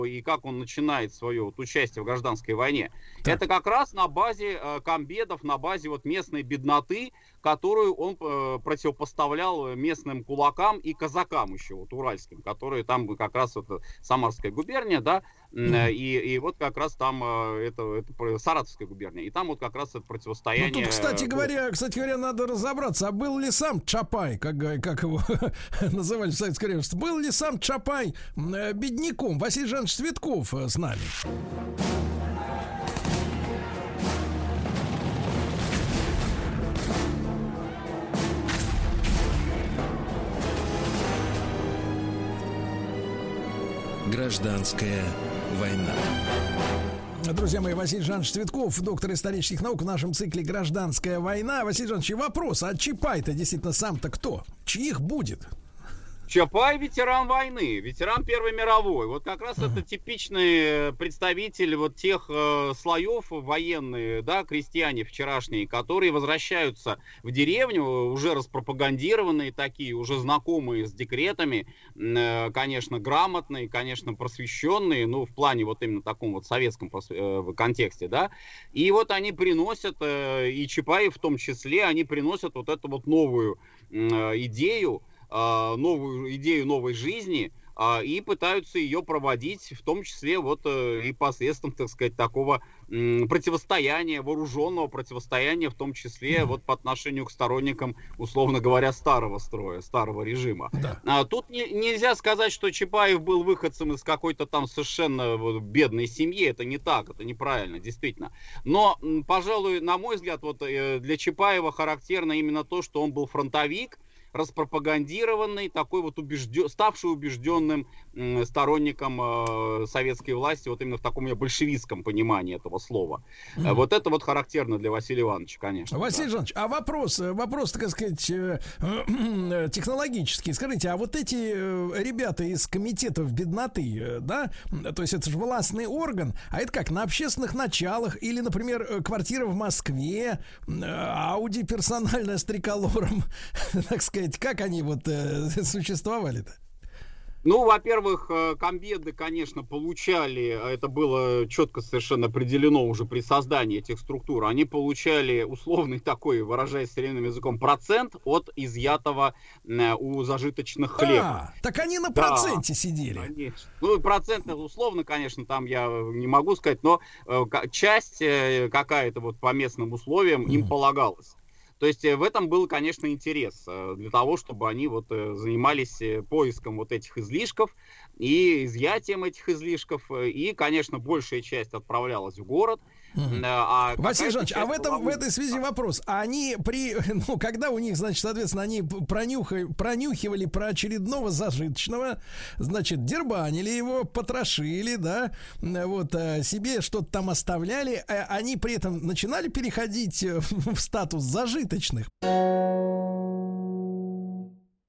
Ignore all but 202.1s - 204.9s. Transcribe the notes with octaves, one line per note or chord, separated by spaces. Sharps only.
A#2 F#3 F#4 A#4 C#5 F#5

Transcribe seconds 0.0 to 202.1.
и как он начинает свое вот участие в гражданской войне, это как раз на базе э, комбедов, на базе вот местной бедноты, которую он э, противопоставлял местным кулакам и казакам еще, вот уральским, которые там как раз вот э, Самарская губерния, да, и, и вот как раз там э, это, это про- Саратовская губерния, и там вот как раз это Ну, противостояние... тут, кстати э, говоря, кстати говоря, надо разобраться, а был ли сам Чапай, как, как его называли в Советском Крепости, был ли сам Чапай э, бедняком? Василий Жанович Цветков э, с нами. Гражданская война. Друзья мои, Василий Жанович Цветков, доктор исторических наук в нашем цикле «Гражданская война». Василий Жанович, вопрос, а Чапай-то действительно сам-то кто? Чьих будет? Чапай ветеран войны, ветеран Первой мировой. Вот как раз это типичный представитель вот тех э, слоев военные, да, крестьяне вчерашние, которые возвращаются в деревню, уже распропагандированные такие, уже знакомые с декретами, э, конечно, грамотные, конечно, просвещенные, ну, в плане вот именно таком вот советском э, контексте, да. И вот они приносят, э, и Чапаев в том числе, они приносят вот эту вот новую э, идею, новую идею новой жизни а, и пытаются ее проводить, в том числе вот э, и посредством, так сказать, такого противостояния, вооруженного противостояния, в том числе вот по отношению к сторонникам, условно говоря, старого строя, старого режима. А, тут не- нельзя сказать, что Чапаев был выходцем из какой-то там совершенно бедной семьи, это не так, это неправильно, действительно. Но, пожалуй, на мой взгляд, вот э, для Чапаева характерно именно то, что он был фронтовик, распропагандированный, такой вот убежден, ставший убежденным сторонником э, советской власти, вот именно в таком я большевистском понимании этого слова. Э, Вот это вот характерно для Василия Ивановича, конечно. Василий да. Жанович, а вопрос, э, вопрос, так сказать, э, технологический. Скажите, а вот эти ребята из комитетов бедноты, да, то есть это же властный орган, а это как, на общественных началах или, например, квартира в Москве, Ауди персональная с триколором, так сказать, как они вот э, существовали-то? Ну, во-первых, э, комбеды, конечно, получали, а это было четко совершенно определено уже при создании этих структур, они получали условный такой, выражаясь современным языком, процент от изъятого э, у зажиточных хлеба. А, так они на Да. проценте сидели. Конечно. Ну, процент условно, конечно, там я не могу сказать, но э, часть э, какая-то вот по местным условиям им полагалась. То есть э, в этом был, конечно, интерес э, для того, чтобы они вот э, занимались поиском вот этих излишков и изъятием этих излишков. И, конечно, большая часть отправлялась в город. Э, а Василий Жанович, а в, этом, в этой связи вопрос. А Они при, ну, когда у них, значит, соответственно, они пронюха, пронюхивали про очередного зажиточного, значит, дербанили его, потрошили, да, вот, э, себе что-то там оставляли, э, они при этом начинали переходить э, в статус зажиточных,